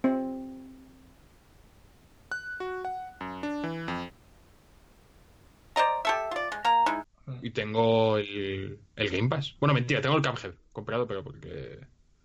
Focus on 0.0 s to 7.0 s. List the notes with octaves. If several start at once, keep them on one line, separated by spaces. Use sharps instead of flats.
C4
F#6
F#4
F#5
F#2
D4
E3
F2
C5 D5 D#5 A#5
G4 A4 E5
F4 D5
G#3
A#3 A#5
G#3 D#4 E4